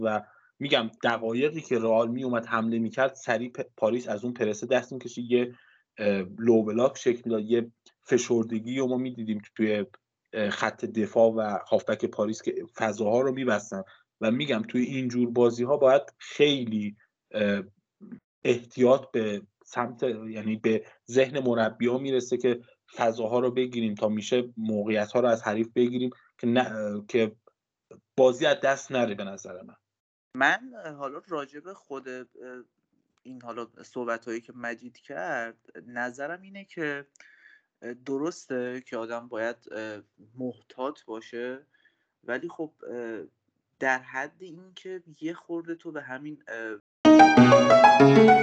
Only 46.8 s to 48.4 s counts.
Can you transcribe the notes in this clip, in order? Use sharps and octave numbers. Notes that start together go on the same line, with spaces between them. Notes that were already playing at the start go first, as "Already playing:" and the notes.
D#4
G5
B2
C#5
E5
G#5
C#3
A3
F#5